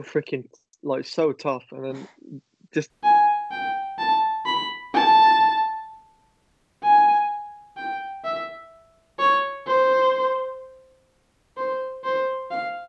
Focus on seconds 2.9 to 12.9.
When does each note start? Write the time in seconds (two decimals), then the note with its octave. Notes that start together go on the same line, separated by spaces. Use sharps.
3.03 G#5
3.51 G5
3.98 A5
4.46 B5
4.94 A5
6.83 G#5
7.77 G5
8.24 E5
9.19 C#5
9.67 C5
11.57 C5
12.04 C5
12.51 F5